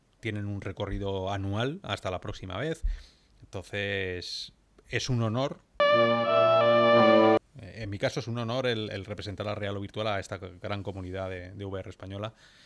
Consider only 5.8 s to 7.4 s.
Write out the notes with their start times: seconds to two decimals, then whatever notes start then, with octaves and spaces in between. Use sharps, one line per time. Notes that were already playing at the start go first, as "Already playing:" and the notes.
Already playing: D5
5.92 A#2
6.26 A#2 E5
6.61 D5
6.96 A2